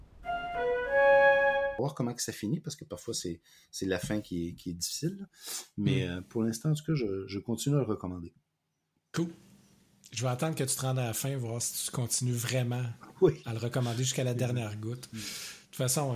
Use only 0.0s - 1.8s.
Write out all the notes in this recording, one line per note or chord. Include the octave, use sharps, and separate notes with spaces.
F5
B4
C#5 G#5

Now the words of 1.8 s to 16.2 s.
voir comment que ça finit, parce que parfois c'est, c'est la fin qui est, qui est difficile. Mais mm. euh, pour l'instant, en tout cas, je, je continue à le recommander. Cool. Je vais attendre que tu te rendes à la fin, voir si tu continues vraiment à le recommander jusqu'à la dernière goutte. Mm. De toute façon,